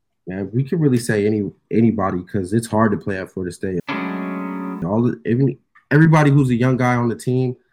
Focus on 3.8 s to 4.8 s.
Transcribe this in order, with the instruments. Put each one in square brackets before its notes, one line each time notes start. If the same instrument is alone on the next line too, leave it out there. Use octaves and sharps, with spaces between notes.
[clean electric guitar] F#3 G#3 A3 B3 C#4 D4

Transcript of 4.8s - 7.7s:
All the, everybody who's a young guy on the team,